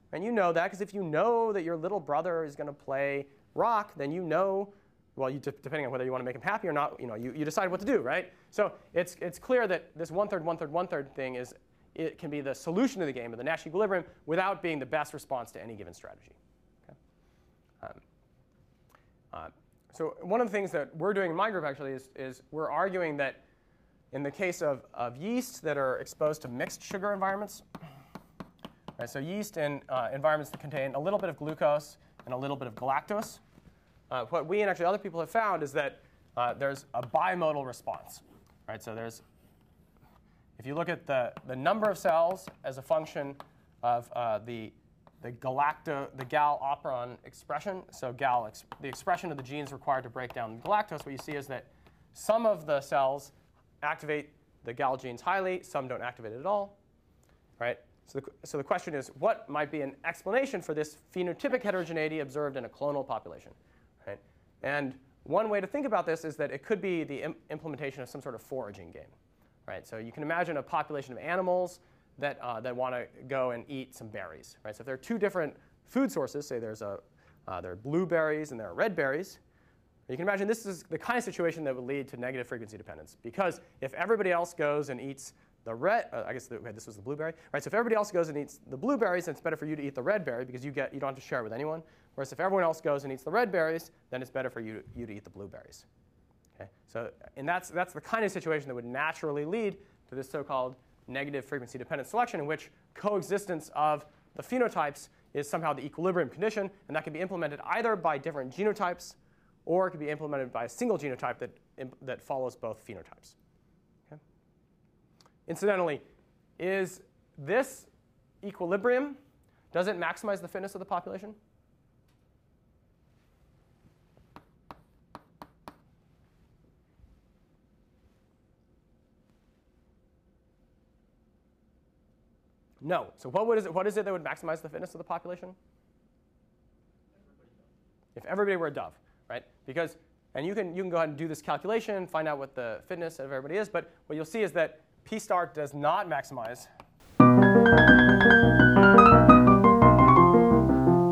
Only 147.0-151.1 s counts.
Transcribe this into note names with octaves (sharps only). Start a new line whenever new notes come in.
B2 D6
G3 G#6
A#3
G6
B1
G#6
B2 G6
G#6
G3 G6
A#3 G#6
G6
B1
B2 F#6
G3
F6
A#3 D#6
E6
B1
B2 D#6
G3 D6
A#3 C6
B1 C6
C3 C6
C#6
F3 C6
A#3
C2
C3
F3